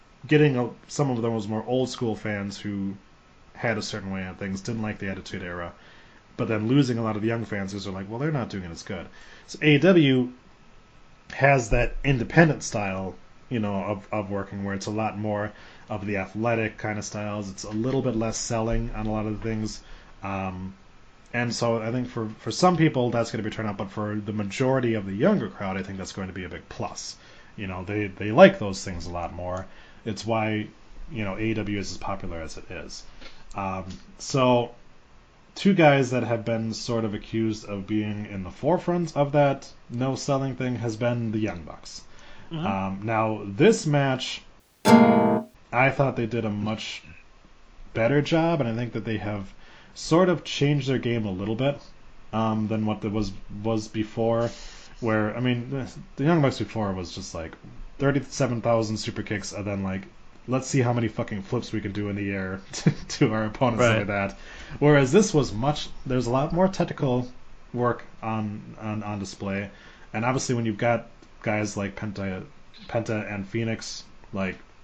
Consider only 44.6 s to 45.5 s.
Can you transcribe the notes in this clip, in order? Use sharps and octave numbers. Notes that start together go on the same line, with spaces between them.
F2 A2 C3 G#3 A#3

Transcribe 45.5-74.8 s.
I thought they did a much better job, and I think that they have sort of changed their game a little bit um, than what there was was before. Where I mean, the, the Young Bucks before was just like thirty-seven thousand super kicks, and then like let's see how many fucking flips we can do in the air to, to our opponents Right. like that. Whereas this was much, there's a lot more technical work on on, on display, and obviously when you've got guys like Penta, Penta and Fenix, like